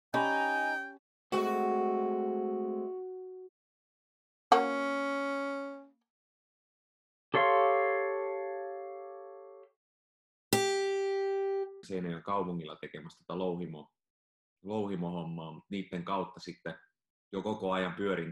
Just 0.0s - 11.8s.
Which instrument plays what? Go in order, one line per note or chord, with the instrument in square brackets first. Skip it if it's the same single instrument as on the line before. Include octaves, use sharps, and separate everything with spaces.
[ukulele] C#4 G4 B5 [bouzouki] D#4 [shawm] G5 [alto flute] G#5
[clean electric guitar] G#3 A3 C4 [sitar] F#4
[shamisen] A#3 F#4 [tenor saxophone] C#4
[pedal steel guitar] G4 A4 C#5 F5 C6
[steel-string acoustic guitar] G4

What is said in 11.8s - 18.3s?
Seinäjoen kaupungilla tekemässä tota louhimo, louhimohommaa, mutta niiden kautta sitten jo koko ajan pyörin